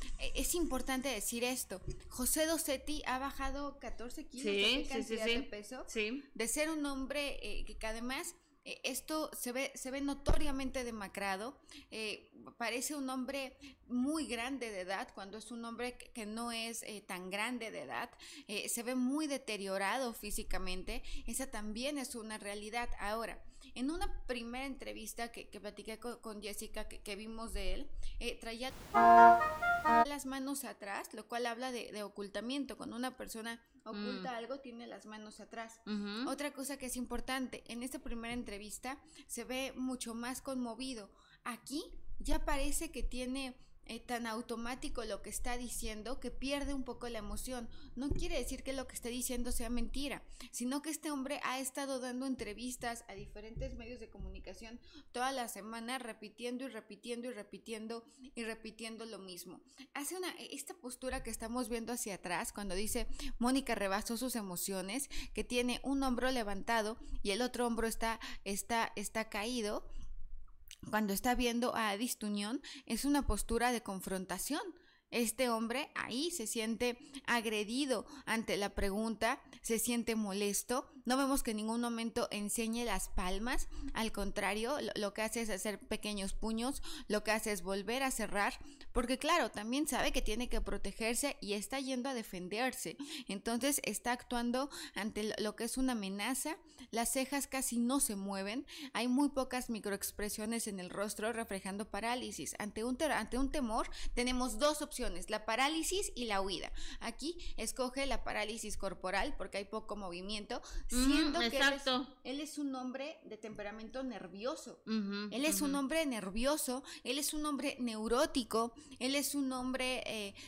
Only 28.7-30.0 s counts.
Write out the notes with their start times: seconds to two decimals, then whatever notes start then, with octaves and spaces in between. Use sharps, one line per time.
28.94 A#3 F4 G#4
29.17 A#4
29.40 D#5
29.62 F5
29.84 A#3 D#4 D#5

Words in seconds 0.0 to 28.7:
E- Es importante decir esto. José Dosetti ha bajado 14 kilos Sí, ¿de sí, sí, de peso Sí. de ser un hombre eh, que, además esto se ve, se ve notoriamente demacrado, eh, parece un hombre muy grande de edad, cuando es un hombre que, no es eh, tan grande de edad, eh, se ve muy deteriorado físicamente, esa también es una realidad. Ahora, en una primera entrevista que, que platiqué con, Jessica, que, vimos de él, eh, traía